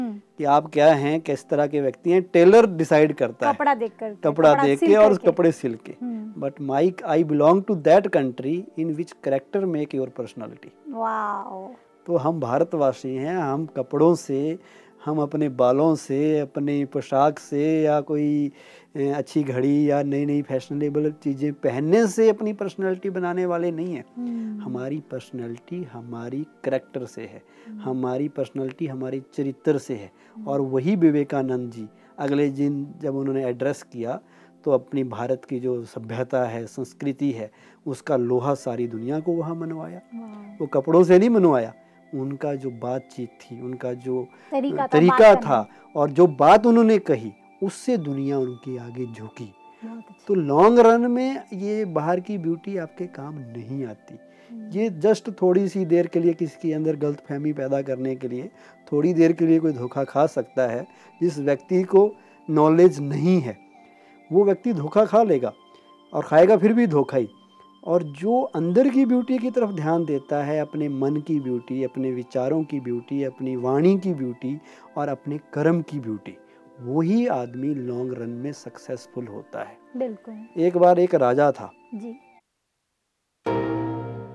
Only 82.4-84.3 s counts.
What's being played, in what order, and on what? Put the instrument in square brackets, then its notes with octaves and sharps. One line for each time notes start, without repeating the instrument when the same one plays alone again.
[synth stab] C2 [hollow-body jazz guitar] A#2 A#4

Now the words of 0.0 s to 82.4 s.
कि आप क्या हैं किस तरह के व्यक्ति हैं टेलर डिसाइड करता कपड़ा है। कपड़ा देख कर कपड़ा देख के और कपड़े सिल के। हम्म। But mike I belong to that country in which character make your personality तो हम भारतवासी हैं हम कपड़ों से हम अपने बालों से अपने पोशाक से या कोई अच्छी घड़ी या नई नई फैशनेबल चीज़ें पहनने से अपनी पर्सनैलिटी बनाने वाले नहीं हैं। हम्म, हमारी पर्सनैलिटी हमारी करेक्टर से है। हमारी पर्सनैलिटी हमारी चरित्र से है। और वही विवेकानंद जी अगले दिन जब उन्होंने एड्रेस किया तो अपनी भारत की जो सभ्यता है संस्कृति है उसका लोहा सारी दुनिया को वहाँ मनवाया। वो कपड़ों से नहीं मनवाया। उनका जो बातचीत थी उनका जो तरीका था तरीका था और जो बात उन्होंने कही उससे दुनिया उनके आगे झुकी। अच्छा। तो लॉन्ग रन में ये बाहर की ब्यूटी आपके काम नहीं आती। ये जस्ट थोड़ी सी देर के लिए किसी के अंदर गलत फहमी पैदा करने के लिए थोड़ी देर के लिए कोई धोखा खा सकता है जिस व्यक्ति को नॉलेज नहीं है। वो व्यक्ति धोखा खा लेगा और खाएगा फिर भी धोखा ही। और जो अंदर की ब्यूटी की तरफ़ ध्यान देता है अपने मन की ब्यूटी अपने विचारों की ब्यूटी अपनी वाणी की ब्यूटी और अपने कर्म की ब्यूटी वही आदमी लॉन्ग रन में सक्सेसफुल होता है। बिल्कुल। एक बार एक राजा था। जी।